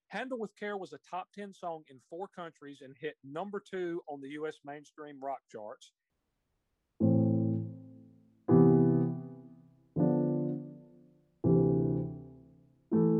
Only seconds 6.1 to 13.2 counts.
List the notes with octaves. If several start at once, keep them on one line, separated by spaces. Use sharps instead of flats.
A2 E3 A3 C4
C3 E3 B3
D3 F3 B3 D4
D2 C3 E3
E3 A3 E4